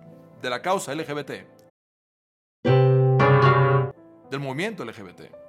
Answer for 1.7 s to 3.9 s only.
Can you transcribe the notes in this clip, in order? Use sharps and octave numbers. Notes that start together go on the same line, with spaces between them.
C3 G4 B4
G2 C#3 G#4 D5
F#4 F5